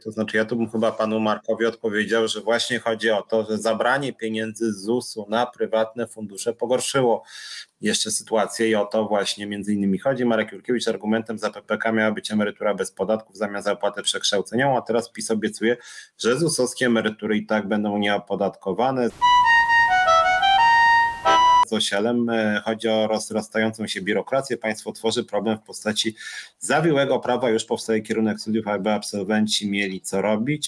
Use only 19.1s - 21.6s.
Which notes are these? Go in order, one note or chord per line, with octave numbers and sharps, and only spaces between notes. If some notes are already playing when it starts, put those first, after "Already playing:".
B5
A#5
A#5
F#5
E5
F#5
G5
A#5
E5 G5 B5